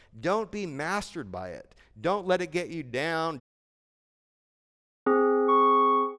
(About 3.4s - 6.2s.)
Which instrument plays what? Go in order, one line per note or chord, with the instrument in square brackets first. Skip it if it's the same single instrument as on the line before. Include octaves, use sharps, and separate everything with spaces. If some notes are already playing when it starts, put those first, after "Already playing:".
[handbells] C4 G#4
[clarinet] C#6